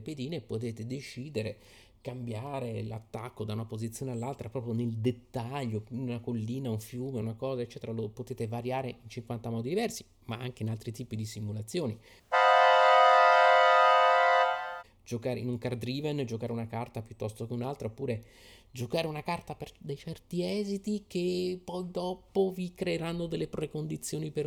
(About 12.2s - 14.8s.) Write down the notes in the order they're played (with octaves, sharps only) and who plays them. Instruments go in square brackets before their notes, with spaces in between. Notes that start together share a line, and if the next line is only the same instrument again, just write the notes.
[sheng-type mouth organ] C5 D#5 F5 F#5 A5 B5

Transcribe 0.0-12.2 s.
pedine e potete decidere cambiare l'attacco da una posizione all'altra proprio nel dettaglio, una collina, un fiume, una cosa, eccetera, lo potete variare in 50 modi diversi, ma anche in altri tipi di simulazioni.